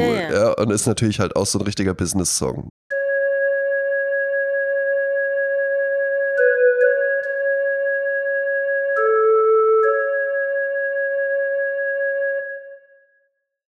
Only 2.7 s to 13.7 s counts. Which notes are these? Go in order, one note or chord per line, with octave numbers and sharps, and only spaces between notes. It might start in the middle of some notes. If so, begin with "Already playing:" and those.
C#5
B4
C#5
C#5
A4
C#5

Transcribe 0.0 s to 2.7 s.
Ja, Ja, ja. und ist natürlich halt auch so ein richtiger Business-Song.